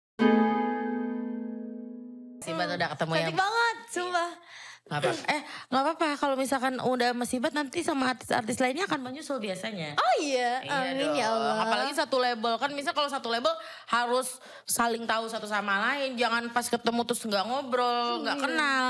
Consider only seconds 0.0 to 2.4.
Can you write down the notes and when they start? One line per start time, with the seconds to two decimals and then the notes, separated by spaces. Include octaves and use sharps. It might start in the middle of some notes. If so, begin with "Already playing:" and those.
0.19 A3 B3 D#4 G#4 A4